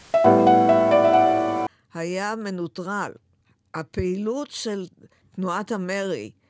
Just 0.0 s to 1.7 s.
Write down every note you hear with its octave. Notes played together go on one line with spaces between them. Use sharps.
E5
A2 G3 B3 E4 F#5
F#5
E5
D5
E5
F#5